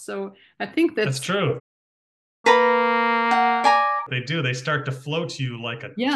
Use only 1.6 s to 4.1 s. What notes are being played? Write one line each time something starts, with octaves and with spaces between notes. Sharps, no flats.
A#3 B4 A#5 B5
F#5
D5 G#5 A#5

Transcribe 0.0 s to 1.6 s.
So I think that's, that's true.